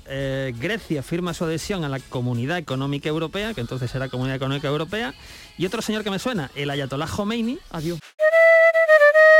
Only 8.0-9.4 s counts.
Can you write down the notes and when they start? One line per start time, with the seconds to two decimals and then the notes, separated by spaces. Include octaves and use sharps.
8.20 D#5
8.31 E5
8.74 E5
8.88 D#5
8.99 D5
9.13 D#5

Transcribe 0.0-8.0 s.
eh, Grecia firma su adhesión a la Comunidad Económica Europea, que entonces era Comunidad Económica Europea. Y otro señor que me suena, el Ayatollah Khomeini, Adiós.